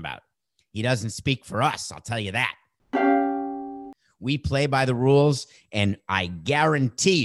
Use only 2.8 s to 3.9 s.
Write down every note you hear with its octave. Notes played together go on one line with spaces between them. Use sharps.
C#4 G4 F5